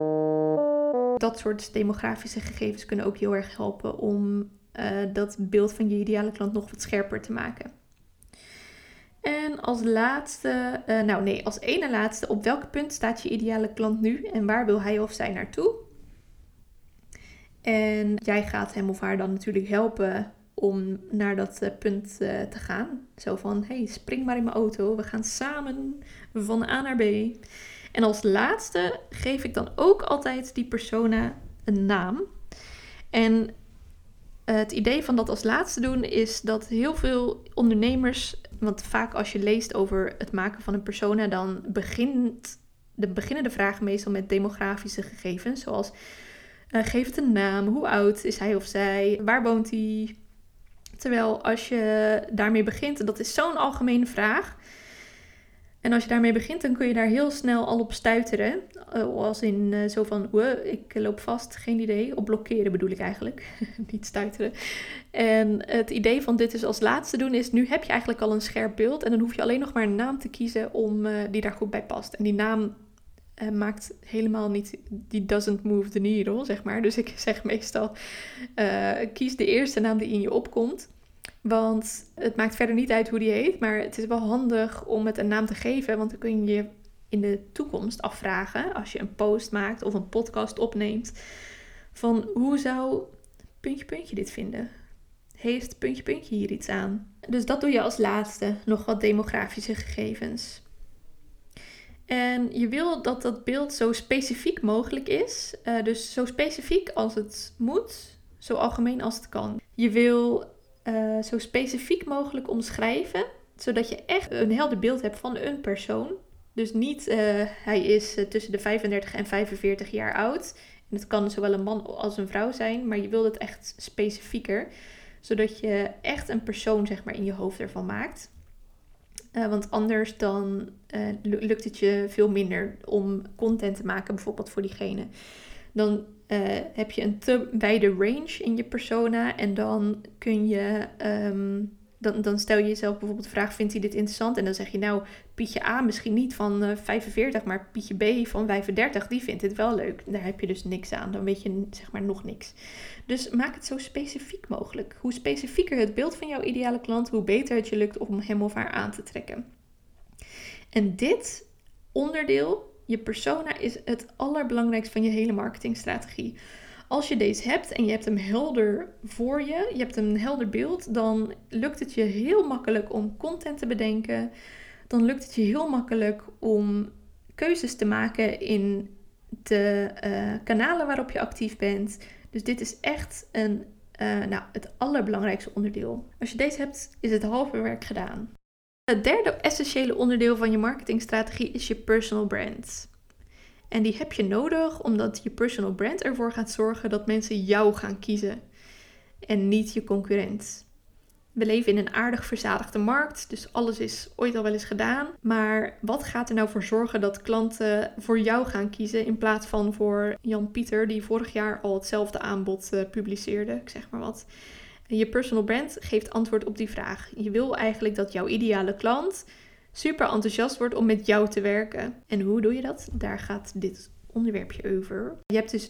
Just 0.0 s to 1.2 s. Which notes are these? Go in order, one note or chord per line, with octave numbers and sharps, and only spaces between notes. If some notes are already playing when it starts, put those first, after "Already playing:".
Already playing: D#3
D4
B3